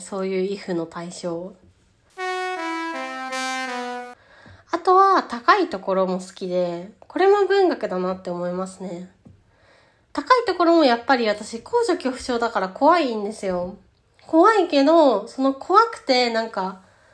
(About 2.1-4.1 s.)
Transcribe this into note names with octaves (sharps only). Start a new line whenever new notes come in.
F#4
E4
C4
C4
B3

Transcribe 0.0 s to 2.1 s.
そういう if の対象。